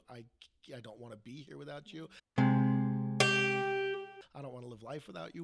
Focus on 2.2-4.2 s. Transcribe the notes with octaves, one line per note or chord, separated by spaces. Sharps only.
C3 G#3
G4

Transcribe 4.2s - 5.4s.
I don't want to live life without you.